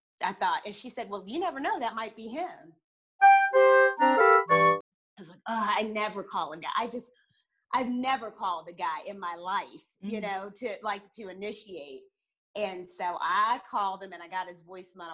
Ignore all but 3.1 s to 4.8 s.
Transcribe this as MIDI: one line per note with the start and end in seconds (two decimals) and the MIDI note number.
3.22 3.45 79
3.54 3.87 67
3.54 3.87 72
4.00 4.14 60
4.00 4.14 62
4.00 4.14 82
4.18 4.37 67
4.18 4.37 69
4.18 4.37 70
4.18 4.37 77
4.18 4.37 83
4.18 4.37 88
4.49 4.71 43
4.49 4.71 52
4.49 4.71 67
4.49 4.71 74
4.49 4.71 85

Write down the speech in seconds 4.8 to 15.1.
I was like, oh, I never call a guy. I just, I've never called a guy in my life, mm-hmm. you know, to like to initiate. And so I called him and I got his voicemail.